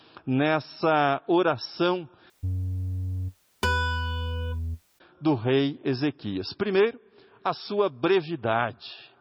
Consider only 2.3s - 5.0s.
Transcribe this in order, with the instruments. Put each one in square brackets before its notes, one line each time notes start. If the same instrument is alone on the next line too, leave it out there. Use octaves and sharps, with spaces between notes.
[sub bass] F#2
[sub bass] E2 [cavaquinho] B4